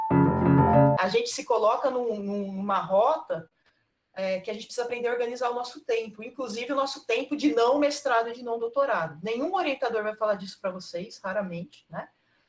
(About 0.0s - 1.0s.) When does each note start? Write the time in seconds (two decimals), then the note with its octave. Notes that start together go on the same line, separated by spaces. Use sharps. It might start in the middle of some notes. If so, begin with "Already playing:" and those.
Already playing: A5
0.10 F2 C#3
0.26 F1
0.41 F2 C#3
0.58 F1 A5
0.67 F5
0.73 C#3 D5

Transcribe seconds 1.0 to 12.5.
A gente se coloca num, numa rota é, que a gente precisa aprender a organizar o nosso tempo, inclusive o nosso tempo de não mestrado e de não doutorado. Nenhum orientador vai falar disso para vocês, raramente, né?